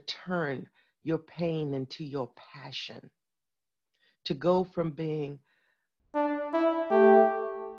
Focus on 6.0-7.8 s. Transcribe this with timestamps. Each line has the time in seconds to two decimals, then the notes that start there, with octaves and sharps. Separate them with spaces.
6.15 D4
6.53 E4
6.91 A3 G4